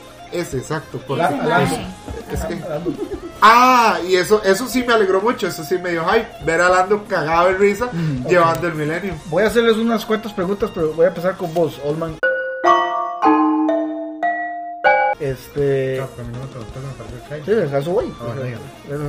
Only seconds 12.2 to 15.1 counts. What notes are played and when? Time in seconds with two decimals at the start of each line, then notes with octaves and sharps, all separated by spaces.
12.23 C5
12.64 F4 E5 F5 A#5 C#6 D6
13.22 D#4 A4 G5 A5 C6
13.69 E5
14.23 F5
14.84 C5 D5 G5 G#5